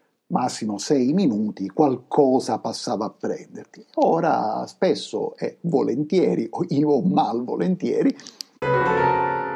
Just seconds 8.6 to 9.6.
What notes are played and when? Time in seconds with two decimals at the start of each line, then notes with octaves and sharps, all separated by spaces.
8.62 C#3 B4
8.73 F#4
8.80 F3
8.86 A4
8.97 C#3 A#4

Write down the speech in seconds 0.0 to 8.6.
massimo sei minuti qualcosa passava a prenderti. Ora spesso e volentieri, o io malvolentieri,